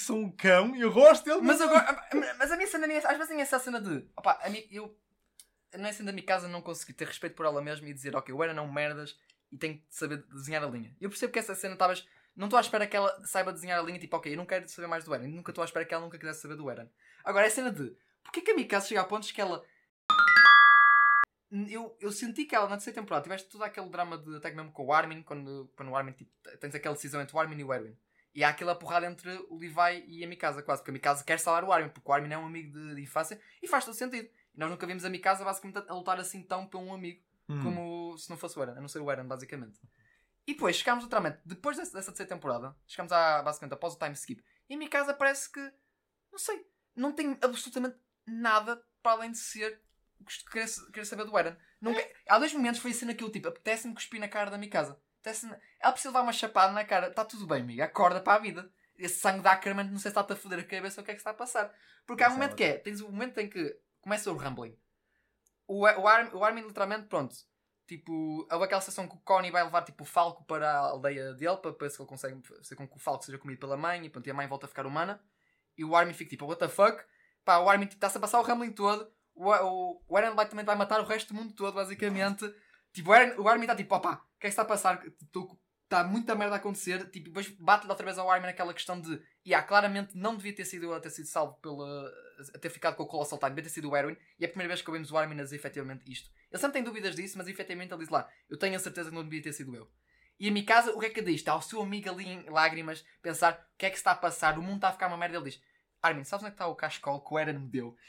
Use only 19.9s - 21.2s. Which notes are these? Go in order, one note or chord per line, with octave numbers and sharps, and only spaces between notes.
D#6
F6
B6
G#6
D6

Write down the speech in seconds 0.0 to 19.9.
sou um cão e eu gosto dele. Mas, agora, mas a minha cena nem é, às vezes é essa cena de. Opá, a mi, eu. Não é sendo a minha casa não conseguir ter respeito por ela mesma e dizer, ok, o Eren não merdas e tenho que saber desenhar a linha. Eu percebo que essa cena estavas. Não estou à espera que ela saiba desenhar a linha, tipo, ok, eu não quero saber mais do Eren. Nunca estou à espera que ela nunca quisesse saber do Eren. Agora, é cena de. Porquê que a Mikasa chega a pontos que ela.